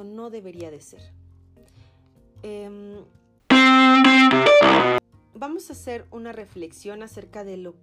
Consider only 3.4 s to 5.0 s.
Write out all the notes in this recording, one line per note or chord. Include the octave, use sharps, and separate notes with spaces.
C4
C4
C3
D5
C2
B2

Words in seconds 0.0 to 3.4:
no debería de ser. Em,